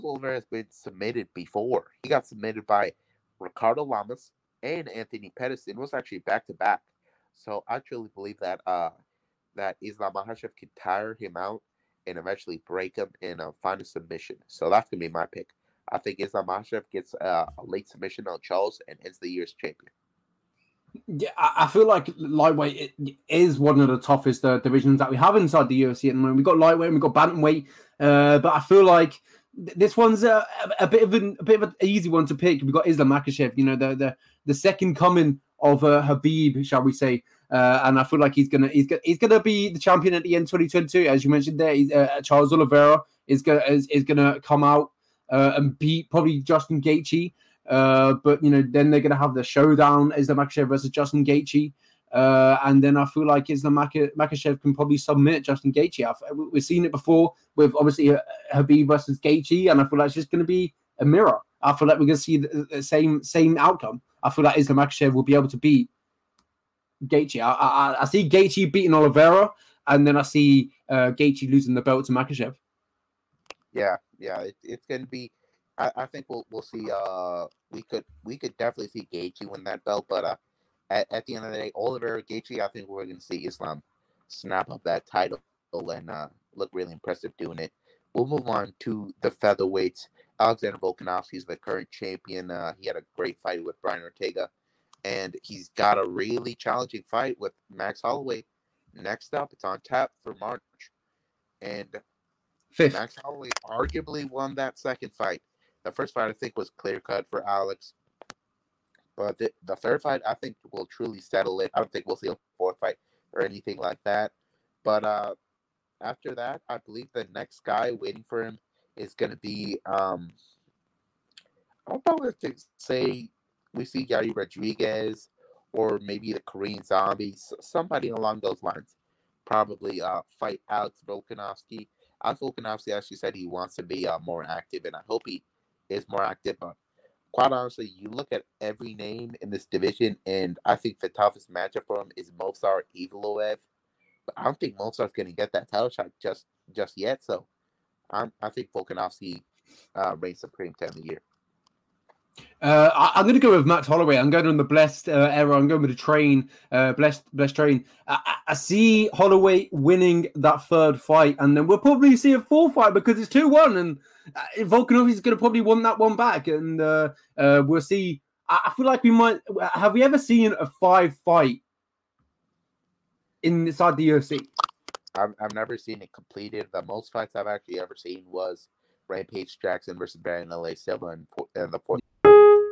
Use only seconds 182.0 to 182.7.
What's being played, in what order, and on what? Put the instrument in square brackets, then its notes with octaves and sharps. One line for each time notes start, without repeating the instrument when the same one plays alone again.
[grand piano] G#4